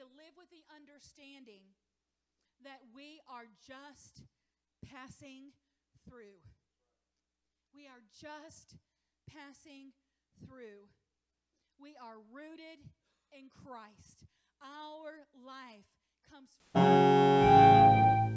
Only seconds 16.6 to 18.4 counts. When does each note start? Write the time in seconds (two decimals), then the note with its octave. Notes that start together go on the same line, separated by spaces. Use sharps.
16.76 C#3 F#3
17.41 A1 G5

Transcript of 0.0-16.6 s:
to live with the understanding that we are just passing through. We are just passing through. We are rooted in Christ. Our life comes